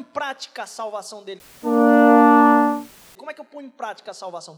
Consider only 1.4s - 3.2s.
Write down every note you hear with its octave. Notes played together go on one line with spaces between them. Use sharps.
A#3 D4